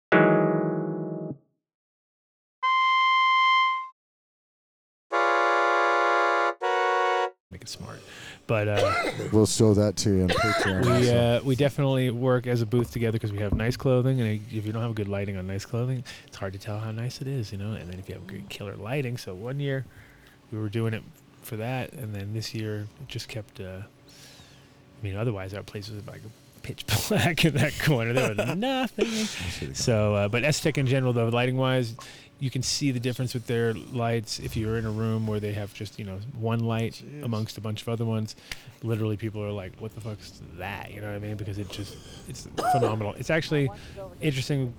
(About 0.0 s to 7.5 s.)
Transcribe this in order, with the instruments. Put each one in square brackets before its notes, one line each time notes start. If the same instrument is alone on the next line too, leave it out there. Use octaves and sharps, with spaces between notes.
[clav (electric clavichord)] D#3 E3 F#3 G#3
[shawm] C6
[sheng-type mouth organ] F4 G#4 B4 C#5 D5
F#4 A#4 B4 C#5